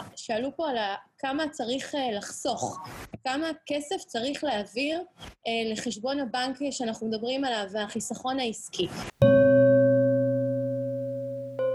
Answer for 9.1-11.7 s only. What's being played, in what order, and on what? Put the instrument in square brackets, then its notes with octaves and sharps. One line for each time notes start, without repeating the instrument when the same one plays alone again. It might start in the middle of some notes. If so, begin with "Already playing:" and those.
[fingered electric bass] B2 G#3 C4 [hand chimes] C#5
[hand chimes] C5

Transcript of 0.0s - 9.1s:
שאלו פה על ה, כמה צריך אה, לחסוך, כמה כסף צריך להעביר אה, לחשבון הבנק שאנחנו מדברים עליו והחיסכון העסקי.